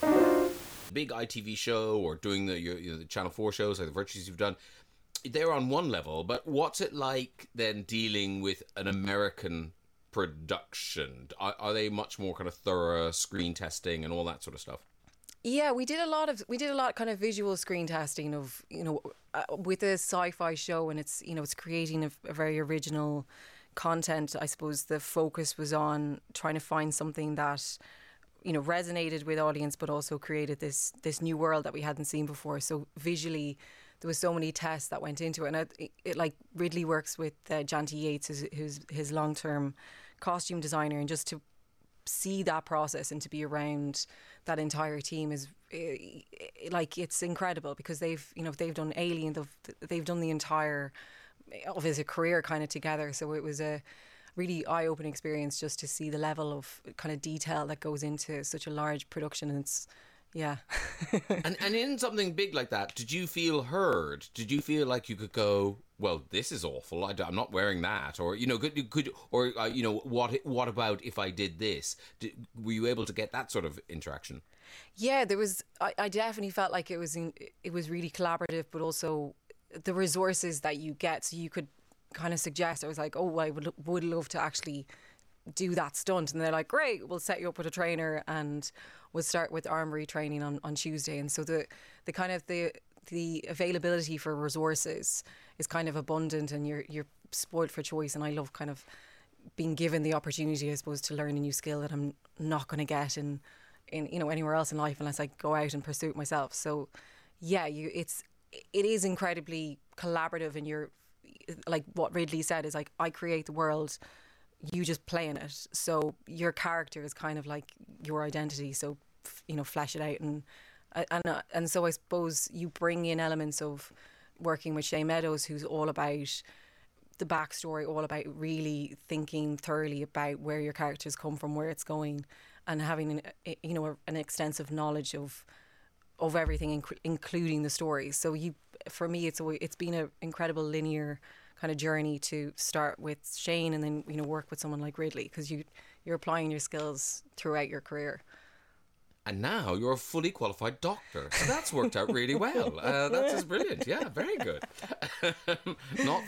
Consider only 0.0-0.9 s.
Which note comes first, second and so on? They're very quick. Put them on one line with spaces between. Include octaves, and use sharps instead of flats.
D#4 D4 F#4 C5 F4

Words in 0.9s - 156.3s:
big ITV show, or doing the you know, the Channel Four shows like the Virtues you've done. They're on one level, but what's it like then dealing with an American production? Are, are they much more kind of thorough screen testing and all that sort of stuff? Yeah, we did a lot of we did a lot kind of visual screen testing of you know uh, with a sci-fi show and it's you know it's creating a, a very original content. I suppose the focus was on trying to find something that you know resonated with audience, but also created this this new world that we hadn't seen before. So visually, there was so many tests that went into it, and it, it like Ridley works with uh, Janty Yates, who's, who's his long term costume designer, and just to see that process and to be around that entire team is eh, eh, like it's incredible because they've you know they've done Alien they've they've done the entire of his career kind of together so it was a really eye-opening experience just to see the level of kind of detail that goes into such a large production and it's yeah and and in something big like that, did you feel heard? Did you feel like you could go, well, this is awful. I, am not wearing that, or you know, could could or uh, you know, what what about if I did this? Did, were you able to get that sort of interaction? Yeah, there was. I, I definitely felt like it was in, it was really collaborative, but also the resources that you get. So you could kind of suggest. I was like, oh, I would would love to actually do that stunt, and they're like, great, we'll set you up with a trainer, and we'll start with armory training on, on Tuesday. And so the the kind of the the availability for resources is kind of abundant, and you're you're spoiled for choice. And I love kind of being given the opportunity, I suppose, to learn a new skill that I'm not going to get in in you know anywhere else in life unless I go out and pursue it myself. So yeah, you it's it is incredibly collaborative, and you're like what Ridley said is like I create the world, you just play in it. So your character is kind of like your identity. So you know, flesh it out and and uh, and so I suppose you bring in elements of working with Shane Meadows, who's all about the backstory, all about really thinking thoroughly about where your characters come from, where it's going, and having an, you know an extensive knowledge of of everything, inc- including the story. So you, for me, it's a, it's been an incredible linear kind of journey to start with Shane and then you know work with someone like Ridley because you you're applying your skills throughout your career. And now you're a fully qualified doctor. So that's worked out really well. Uh, that's just brilliant. Yeah, very good. Not